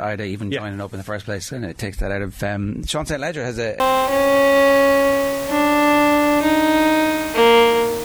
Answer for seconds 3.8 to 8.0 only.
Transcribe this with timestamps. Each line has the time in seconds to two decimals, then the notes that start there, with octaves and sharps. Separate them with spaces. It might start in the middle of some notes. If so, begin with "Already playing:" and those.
Already playing: C4
4.10 C#4
5.49 D4
6.43 D#4
7.35 A#3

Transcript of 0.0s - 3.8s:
Idah even Yeah. joining up in the first place, and it takes that out of. Um, Sean St Ledger has a,